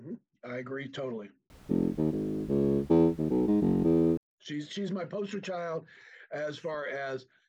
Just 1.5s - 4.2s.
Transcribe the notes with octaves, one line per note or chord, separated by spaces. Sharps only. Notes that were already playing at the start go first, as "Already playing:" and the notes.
F1
D#2
G#1
C#2
E2
D#2
B1
G#2
F#1
E2